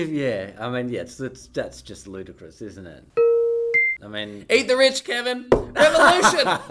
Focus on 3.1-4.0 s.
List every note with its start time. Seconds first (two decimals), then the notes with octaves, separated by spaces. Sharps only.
3.17 A#4
3.74 C7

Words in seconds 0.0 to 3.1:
Yeah, I mean, yeah, it's, it's, that's just ludicrous, isn't it?